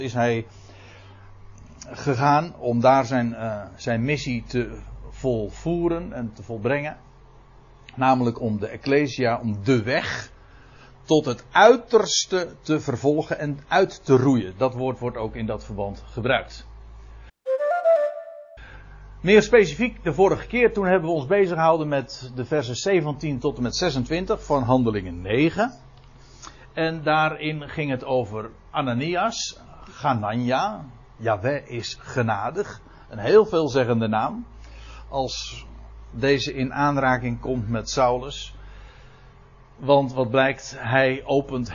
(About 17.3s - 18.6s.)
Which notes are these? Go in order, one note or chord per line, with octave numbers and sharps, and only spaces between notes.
C5
D5
F5
E5
D5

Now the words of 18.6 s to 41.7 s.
Meer specifiek, de vorige keer toen hebben we ons bezig gehouden met de versen 17 tot en met 26 van Handelingen 9. En daarin ging het over Ananias, Ganania. Yahweh is genadig. Een heel veelzeggende naam. Als deze in aanraking komt met Saulus. Want wat blijkt, hij opent